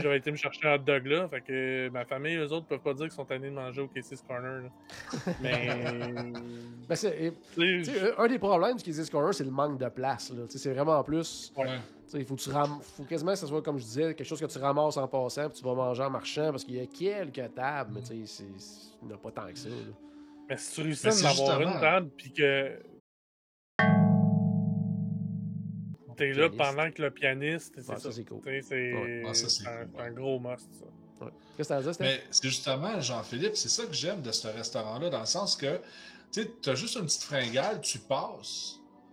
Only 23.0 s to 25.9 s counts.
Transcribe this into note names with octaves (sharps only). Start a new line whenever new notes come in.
A2 D#3 E3 F#3 G#3